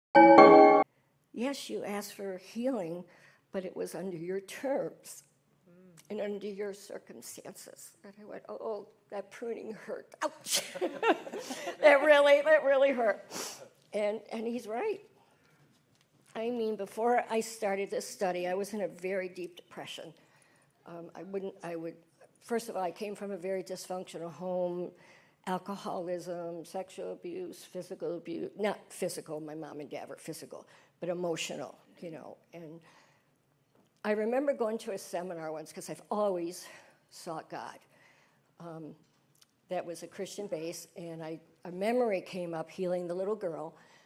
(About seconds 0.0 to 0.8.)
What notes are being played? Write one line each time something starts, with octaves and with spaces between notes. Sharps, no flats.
E4 C#5 G#5
D4 G#4 B4 D#5 G5 C#6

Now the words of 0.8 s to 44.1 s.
Yes, you asked for healing, but it was under your terms and under your circumstances. And I went, oh, that pruning hurt. Ouch. that really, that really hurt. And, and he's right. I mean, before I started this study, I was in a very deep depression. Um, I wouldn't, I would, first of all, I came from a very dysfunctional home, alcoholism, sexual abuse, physical abuse, not physical, my mom and dad were physical, but emotional, you know. And I remember going to a seminar once because I've always sought God. Um, that was a Christian base, and I, a memory came up healing the little girl